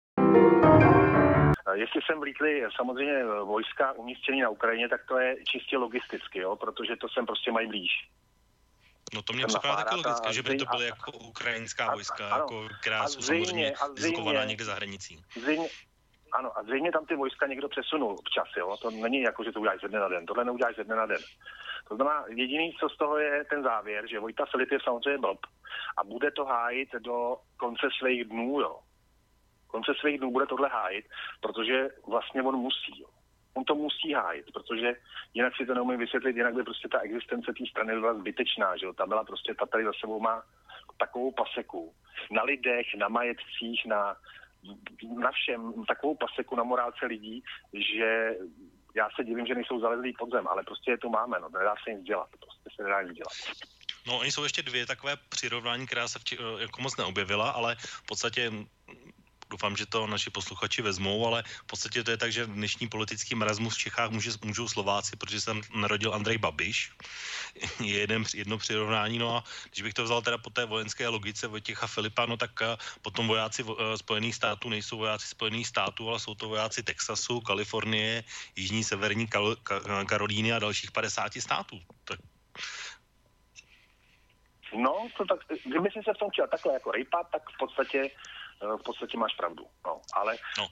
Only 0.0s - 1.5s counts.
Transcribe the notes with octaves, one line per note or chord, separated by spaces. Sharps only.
E3 G3 C4
E3 F#3 F4 A#4
D#1 A1 D2 D#4 E5 D#6
D#2 C3 F#4 C5 G6 D7
F#2 D4 A4
D2